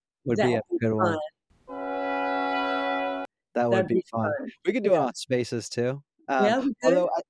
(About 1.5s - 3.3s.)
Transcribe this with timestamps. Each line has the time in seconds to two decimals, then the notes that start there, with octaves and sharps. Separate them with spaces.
1.70 C#4 F#4 B4 E5